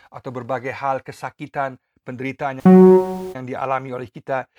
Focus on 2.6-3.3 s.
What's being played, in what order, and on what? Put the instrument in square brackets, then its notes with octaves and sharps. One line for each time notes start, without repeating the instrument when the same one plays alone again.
[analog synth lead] F#3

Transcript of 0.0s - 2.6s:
atau berbagai hal kesakitan, penderitaan